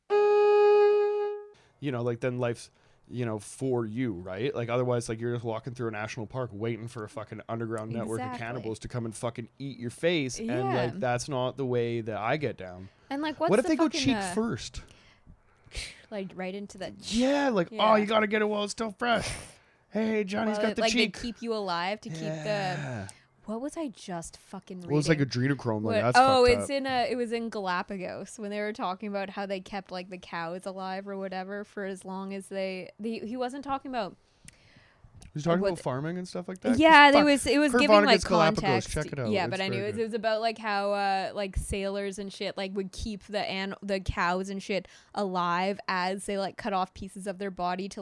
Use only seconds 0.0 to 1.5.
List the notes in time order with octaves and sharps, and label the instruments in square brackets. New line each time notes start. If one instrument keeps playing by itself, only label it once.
[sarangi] G#4